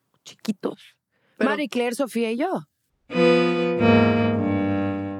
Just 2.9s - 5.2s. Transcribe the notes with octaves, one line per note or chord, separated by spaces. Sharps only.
F3 B3 B4
E2 G#2 A#3
G2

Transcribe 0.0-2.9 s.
chiquitos. Marie Claire, Sofía y yo.